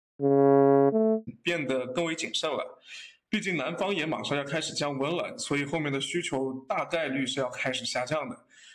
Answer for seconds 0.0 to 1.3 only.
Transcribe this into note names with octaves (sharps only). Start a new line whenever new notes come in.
C#3
A3